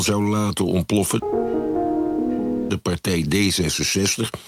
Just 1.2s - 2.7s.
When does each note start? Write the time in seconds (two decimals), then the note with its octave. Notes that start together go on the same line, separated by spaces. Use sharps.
1.22 G#4
1.32 A#3 F#4
1.54 D#4
1.75 D#4 F4
1.97 D#4
2.18 B3
2.38 G#3